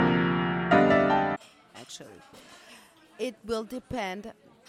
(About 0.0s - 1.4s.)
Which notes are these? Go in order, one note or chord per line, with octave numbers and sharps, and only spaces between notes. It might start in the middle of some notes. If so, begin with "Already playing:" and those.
Already playing: D2 C3 F3 A#3
F2 D3 G3 B3 D4 D#5 F5
D5 E5
G5 A5